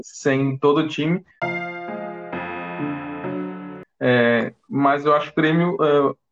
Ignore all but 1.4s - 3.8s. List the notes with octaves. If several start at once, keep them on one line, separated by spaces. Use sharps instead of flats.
F3 F5
G#3
F2
D3
F#3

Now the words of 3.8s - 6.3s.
É, mas eu acho que o Grêmio é,